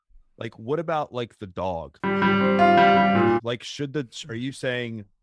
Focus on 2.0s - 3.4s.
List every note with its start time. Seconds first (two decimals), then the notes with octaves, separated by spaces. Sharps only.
2.04 G3
2.22 G3
2.41 C4
2.59 F4
2.77 G3
2.97 G3
3.15 A#2